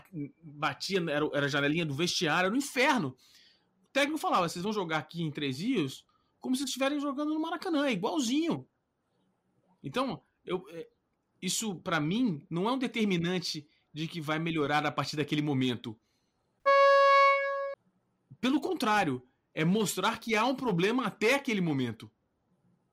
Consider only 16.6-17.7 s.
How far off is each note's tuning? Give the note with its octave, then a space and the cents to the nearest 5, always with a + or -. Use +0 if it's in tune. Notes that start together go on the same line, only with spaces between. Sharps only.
C#5 +0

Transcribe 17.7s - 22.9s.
Pelo contrário, é mostrar que há um problema até aquele momento.